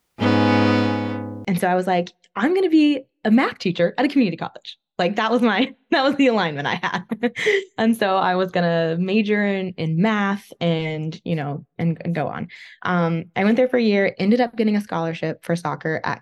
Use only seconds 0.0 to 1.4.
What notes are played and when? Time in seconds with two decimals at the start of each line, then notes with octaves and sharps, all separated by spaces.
0.20 G#2 B3 C#4